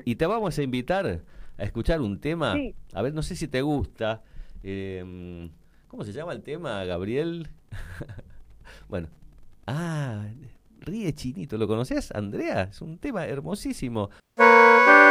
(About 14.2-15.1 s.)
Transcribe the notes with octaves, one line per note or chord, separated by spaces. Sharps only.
A#3 B4 C#5
D4 G4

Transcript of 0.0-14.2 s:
y te vamos a invitar a escuchar un tema. Sí. A ver, no sé si te gusta. Eh, ¿Cómo se llama el tema, Gabriel? bueno. Ah, Ríe Chinito. ¿Lo conoces, Andrea? Es un tema hermosísimo.